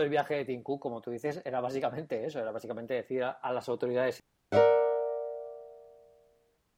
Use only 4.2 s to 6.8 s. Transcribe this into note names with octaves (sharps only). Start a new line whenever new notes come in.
A#4 C5 D5 E5 F#5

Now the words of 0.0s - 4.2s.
del viaje de Tim Cook, como tú dices, era básicamente eso, era básicamente decir a las autoridades